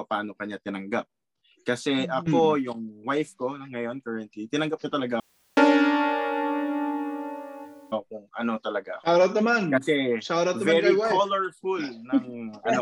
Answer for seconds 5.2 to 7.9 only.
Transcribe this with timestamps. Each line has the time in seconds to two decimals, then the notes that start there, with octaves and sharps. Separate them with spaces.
5.57 C#4 D4 A#4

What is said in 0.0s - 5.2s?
paano kanya tinanggap. Kasi mm-hmm. ako, yung wife ko ngayon currently, tinanggap niya talaga